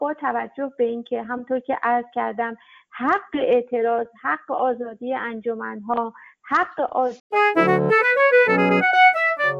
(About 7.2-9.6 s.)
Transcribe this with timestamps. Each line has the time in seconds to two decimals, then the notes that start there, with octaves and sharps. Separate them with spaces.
7.33 G#4
7.55 D2 D3 F#3 E4
7.67 F#4
7.90 A4
8.01 B4
8.16 C#5
8.31 B4
8.46 B2 F#3 C#4 A4
8.57 G#4
8.70 G#4
8.81 F#5
8.92 F#5
9.14 E5
9.38 C#3 F#3 D5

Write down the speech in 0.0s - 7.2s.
با توجه به اینکه همطور که عرض کردم حق اعتراض حق آزادی انجمنها حق